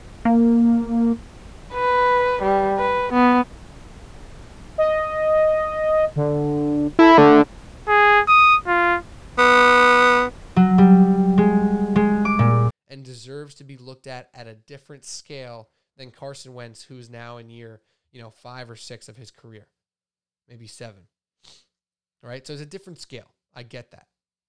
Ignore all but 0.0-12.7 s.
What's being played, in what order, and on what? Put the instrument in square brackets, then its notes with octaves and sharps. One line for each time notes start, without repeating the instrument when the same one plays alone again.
[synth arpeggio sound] A#3
[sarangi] B4
G3
B4
B3
[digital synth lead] D#5
D3
[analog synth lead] E4 [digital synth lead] A4
[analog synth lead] D3 [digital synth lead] A3
[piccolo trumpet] G#4
D#6
F4
[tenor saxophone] B3
[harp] F#3
G3
G#3
G#3
D6
A#2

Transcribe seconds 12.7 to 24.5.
and deserves to be looked at at a different scale than Carson Wentz, who is now in year, you know, five or six of his career, maybe seven. All right. So it's a different scale. I get that.